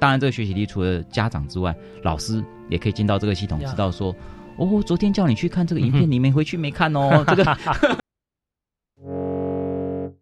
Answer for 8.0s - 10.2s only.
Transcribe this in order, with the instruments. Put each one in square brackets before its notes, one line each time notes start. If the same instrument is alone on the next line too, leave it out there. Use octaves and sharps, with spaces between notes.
[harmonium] F#2 C#3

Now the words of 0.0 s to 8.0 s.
当然，这个学习力除了家长之外，老师也可以进到这个系统，知道说。哦，昨天叫你去看这个影嗯片，你没回去没看哦。这个